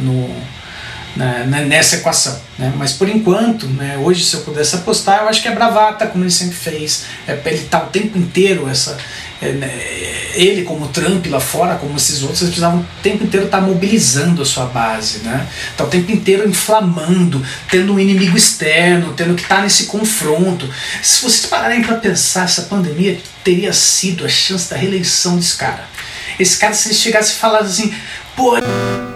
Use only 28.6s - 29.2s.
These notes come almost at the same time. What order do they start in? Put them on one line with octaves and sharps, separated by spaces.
B3 A#2 G3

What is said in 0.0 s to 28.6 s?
no, né, né, nessa equação. Né? Mas por enquanto, né, hoje se eu pudesse apostar, eu acho que é bravata, como ele sempre fez. É, ele está o tempo inteiro, essa, é, né, ele como Trump lá fora, como esses outros, eles precisavam o tempo inteiro estar tá mobilizando a sua base. Né? Tá o tempo inteiro inflamando, tendo um inimigo externo, tendo que estar tá nesse confronto. Se vocês pararem para pensar, essa pandemia teria sido a chance da reeleição desse cara. Esse cara, se ele chegasse e falasse assim, pô,